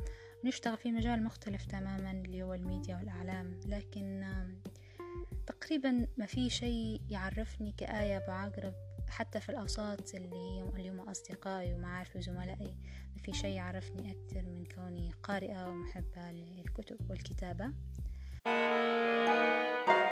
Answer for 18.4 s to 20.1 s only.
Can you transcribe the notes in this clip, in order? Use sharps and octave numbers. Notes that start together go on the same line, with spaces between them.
G#3 A#3 F#5 A5 B5
A4
D5
B3 D#4 G#5
G#3 F#4 C5 D#5 F5 A#5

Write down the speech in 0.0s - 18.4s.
نشتغل في مجال مختلف تماما اللي هو الميديا والأعلام. لكن تقريبا ما في شيء يعرفني كآية بعقرب حتى في الأوساط اللي هم أصدقائي ومعارفي وزملائي ما في شيء يعرفني أكثر من كوني قارئة ومحبة للكتب والكتابة.